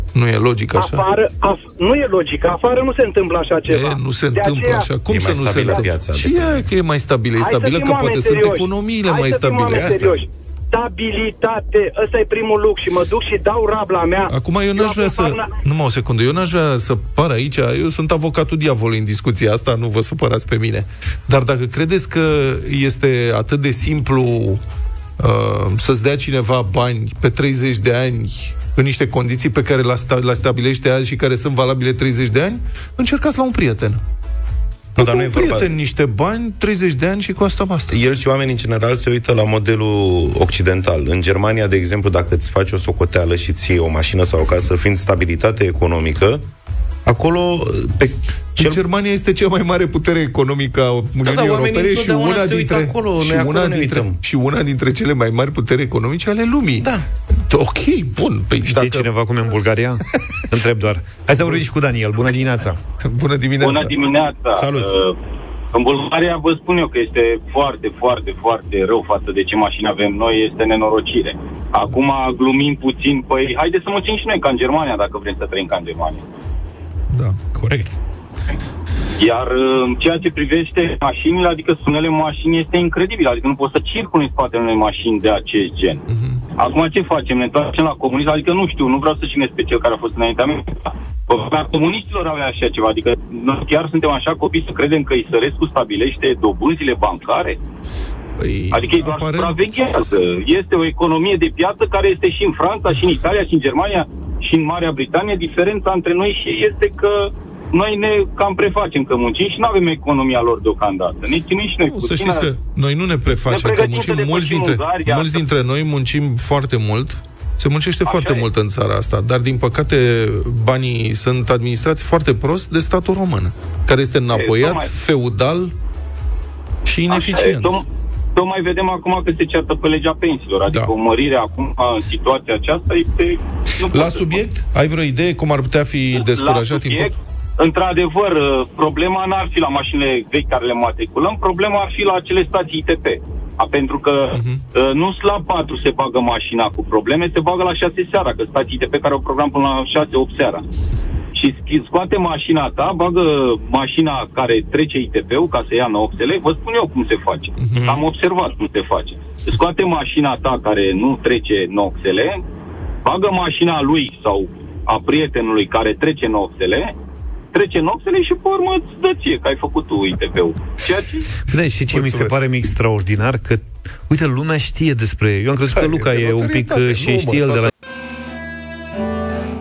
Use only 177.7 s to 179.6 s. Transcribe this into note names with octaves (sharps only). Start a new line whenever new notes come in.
D#2 B3 C5
E4
E2 A3 F#4 G4 D5 B5
B1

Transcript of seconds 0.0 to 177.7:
Nu e logic așa? Afară, af, nu e logic. Afară nu se întâmplă așa ceva. E, nu se de întâmplă aceea... așa. Cum să nu se întâmplă? Piața, și e că e mai stabilă. E stabilă că poate serioși. sunt economiile Hai mai stabile. Serioși stabilitate. Ăsta e primul lucru și mă duc și dau rabla mea. Acum eu n-aș vrea să... Parna... Numai o secundă. Eu n-aș vrea să par aici... Eu sunt avocatul diavolului în discuția asta, nu vă supărați pe mine. Dar dacă credeți că este atât de simplu uh, să-ți dea cineva bani pe 30 de ani în niște condiții pe care le stabilește azi și care sunt valabile 30 de ani, încercați la un prieten. Nu, dar nu e vorba... prieten niște bani, 30 de ani și cu asta basta. El și oamenii în general se uită la modelul occidental. În Germania, de exemplu, dacă îți faci o socoteală și ții o mașină sau o casă, fiind stabilitate economică, acolo pe cel... Germania este cea mai mare putere economică a Uniunii da, da, Europene și una dintre acolo, și una dintre și una dintre cele mai mari puteri economice ale lumii. Da. Ok, bun. Păi Știi dacă... cineva cum e în Bulgaria? Întreb doar. Hai să vorbim și cu Daniel. Bună dimineața. Bună dimineața. Bună dimineața. Salut. Uh, în Bulgaria vă spun eu că este foarte, foarte, foarte rău față de ce mașini avem noi, este nenorocire. Acum glumim puțin, păi haide să țin și noi ca în Germania, dacă vrem să trăim ca în Germania. Da, corect. Iar în ceea ce privește mașinile, adică sunele mașini este incredibil, adică nu poți să circuli în spatele unei mașini de acest gen. Uh-huh. Acum ce facem? Ne întoarcem la comunism? Adică nu știu, nu vreau să cine pe cel care a fost înaintea mea. Dar comuniștilor avea așa ceva, adică noi chiar suntem așa copii să credem că Isărescu stabilește dobânzile bancare? Păi, adică ei doar aparent... supraveghează. Este o economie de piață care este și în Franța, și în Italia, și în Germania, și în Marea Britanie. Diferența între noi și este că noi ne cam prefacem că muncim și nu avem economia lor deocamdată. Ne chinuim și noi nu, Să știți că noi nu ne prefacem, ne că muncim mulți dintre, Ungaria, mulți dintre noi muncim foarte mult, se muncește Așa foarte e. mult în țara asta, dar din păcate banii sunt administrați foarte prost de statul român, care este înapoiat, e, feudal și ineficient. Așa e, Tocmai vedem acum că se ceartă pe legea pensiilor, adică da. o mărire acum în situația aceasta este... La subiect, ai vreo idee cum ar putea fi descurajat import? Într-adevăr, uh, problema n-ar fi la mașinile vechi care le matriculăm, problema ar fi la acele stații ITP. A, pentru că uh-huh. nu la 4 se bagă mașina cu probleme, se bagă la 6 seara, că stații ITP care au program până la 6-8 seara. Și scoate mașina ta, bagă mașina care trece ITP-ul ca să ia noxele, vă spun eu cum se face. Uh-huh. Am observat cum se face. Scoate mașina ta care nu trece noxele, bagă mașina lui sau a prietenului care trece noxele, trece noxele și pe urmă îți dă ție că ai făcut tu ITP-ul. Ceea ce... Da, și ce Mulțumesc. mi se pare extraordinar, că Uite, lumea știe despre... Eu am crezut că Luca e un pic și nu, știe el de la...